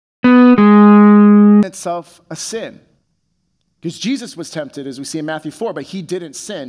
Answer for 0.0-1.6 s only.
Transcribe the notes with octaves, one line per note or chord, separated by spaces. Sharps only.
B3
G#3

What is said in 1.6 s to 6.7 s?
itself a sin. Because Jesus was tempted, as we see in Matthew 4, but he didn't sin.